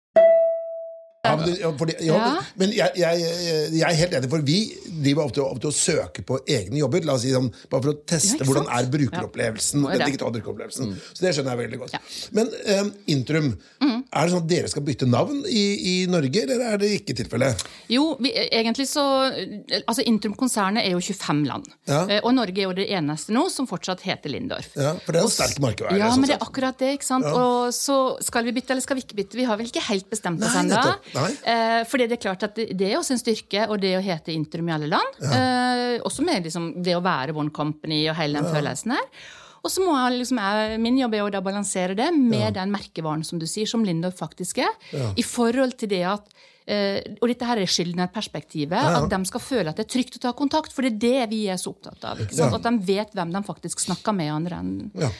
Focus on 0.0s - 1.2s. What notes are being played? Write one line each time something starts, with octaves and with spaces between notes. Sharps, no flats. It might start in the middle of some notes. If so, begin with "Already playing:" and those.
E5